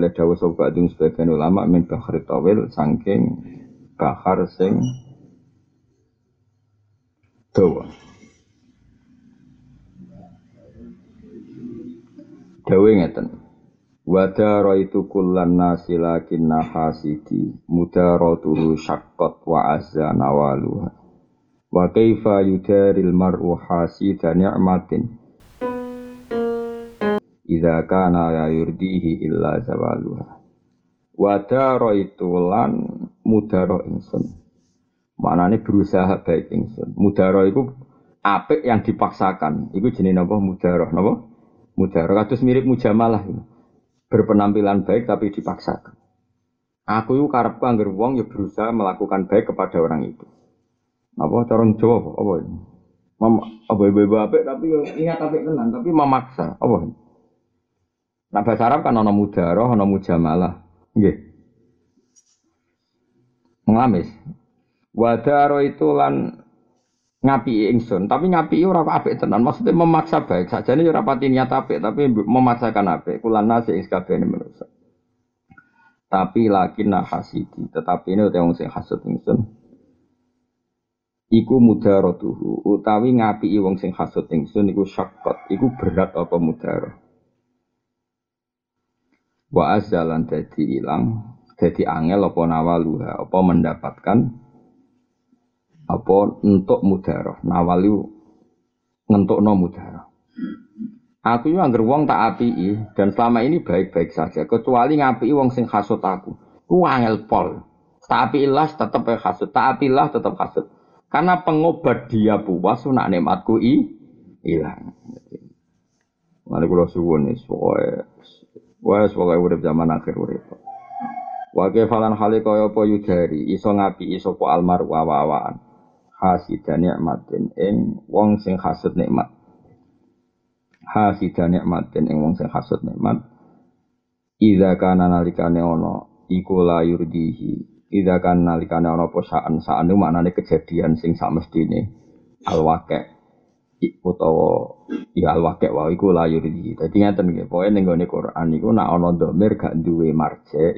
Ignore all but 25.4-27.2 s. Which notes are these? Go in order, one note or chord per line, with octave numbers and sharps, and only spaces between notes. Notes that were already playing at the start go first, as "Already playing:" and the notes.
B3
A#3
G#3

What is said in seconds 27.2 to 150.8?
idza kana la yurdihi illa zawaluha. Wadaro itu lan mudaro ingsun. Maknane berusaha baik ingsun. Mudaro itu apik yang dipaksakan. Iku jenis napa mudaro napa? Mudaro kados mirip mujamalah. Gitu berpenampilan baik tapi dipaksakan. Aku itu karepku anggar wong ya berusaha melakukan baik kepada orang itu. Apa corong Jawa apa? Ini? Mama, apa ibu-ibu apik tapi ya ingat apik tenan tapi memaksa. Apa ini? Nah bahasa Arab kan ana mudaroh, ana mujamalah. Nggih. Ngamis. Wadaro itu lan ngapi ingsun, tapi ngapi ora apik tenan. Maksudnya memaksa baik. saja ini ora pati niat apik, tapi memaksakan apik. Kulan nasi ing sakabehane manusa. Tapi lagi hasidi, tetapi ini udah sing hasud ingsun. Iku mudarotuhu, utawi ngapi wong sing hasud ingsun iku syakot, iku berat apa mudaro. Wa azalan dadi ilang, dadi angel apa nawaluha, apa mendapatkan apa untuk mudaroh nawali ngentuk no mudaroh aku itu angger wong tak api dan selama ini baik-baik saja. Kecuali ngapi wong sing hasut aku. Ku angel pol. Tak api ilah tetap hasut. Tak api ilah tetap hasut. Karena pengobat dia puas nak nikmatku i hilang Mari kula suwun wis Wes pokoke urip zaman akhir urip. Wa falan hale kaya yudari iso ngapi iso po almar wawaan. Hasidan nikmatin ing wong sing hasud nikmat. Hasidan nikmatin ing wong sing hasud nikmat. Idza kana nalikane ana iku la yurdihi Ida kan nalikane ana apa saan saan maknane kejadian sing samestine alwake utawa ya alwake wae iku layur iki. Dadi ngeten nggih, pokoke ning gone Quran iku nak ana domir gak duwe marje,